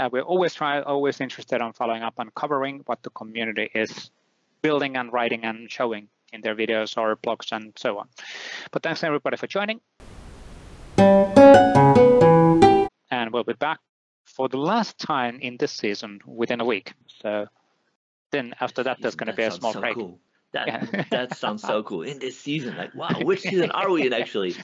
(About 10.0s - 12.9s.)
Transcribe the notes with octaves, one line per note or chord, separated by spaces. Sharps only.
G3
C#4
F#5
C#3
B3
E3
G4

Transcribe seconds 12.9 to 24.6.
and we'll be back for the last time in this season within a week. So then after that, there's going to be a small so break. Cool. That Yeah. that sounds so cool. In this season, like wow, which season are we in actually?